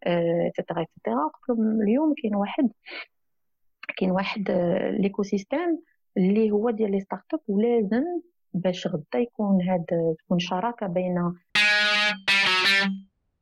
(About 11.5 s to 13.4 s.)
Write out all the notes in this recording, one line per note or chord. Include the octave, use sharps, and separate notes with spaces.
G#3
G3
F#3
G3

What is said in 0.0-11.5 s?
تتغا آه، تتغا اليوم كاين واحد كاين واحد آه، l'écosystème اللي هو ديال les start-up ولازم باش غدا يكون هاد تكون شراكة بين